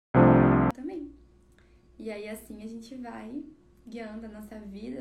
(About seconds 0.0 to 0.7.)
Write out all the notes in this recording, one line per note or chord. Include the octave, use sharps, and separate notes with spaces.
C2 C3 F3 A3 D4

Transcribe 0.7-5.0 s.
também. E aí assim a gente vai guiando a nossa vida,